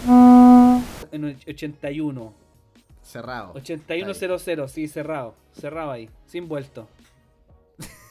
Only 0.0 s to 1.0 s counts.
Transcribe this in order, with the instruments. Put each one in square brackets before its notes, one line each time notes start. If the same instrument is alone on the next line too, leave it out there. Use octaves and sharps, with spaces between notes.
[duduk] B3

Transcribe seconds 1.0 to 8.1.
Ya. En 81. Cerrado. Está bien. 8100, sí, cerrado. Cerrado ahí, sin vuelto.